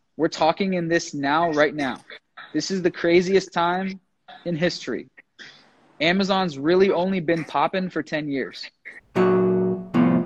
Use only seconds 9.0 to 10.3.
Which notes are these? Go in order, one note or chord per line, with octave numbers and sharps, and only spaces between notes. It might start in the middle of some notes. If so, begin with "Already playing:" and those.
A#2 F#3 F#4
C2 F2 A2 F3 B3